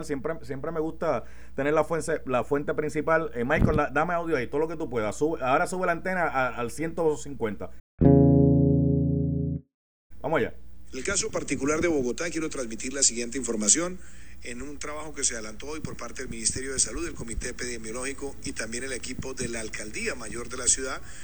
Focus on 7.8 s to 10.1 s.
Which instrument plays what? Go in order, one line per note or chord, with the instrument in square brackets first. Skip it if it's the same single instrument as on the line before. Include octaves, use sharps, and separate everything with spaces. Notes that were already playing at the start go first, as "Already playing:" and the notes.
[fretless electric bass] E2 C#3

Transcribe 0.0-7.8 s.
siempre siempre me gusta tener la fuente la fuente principal. Eh, Michael, dame audio ahí, todo lo que tú puedas. Ahora sube la antena a- al 150.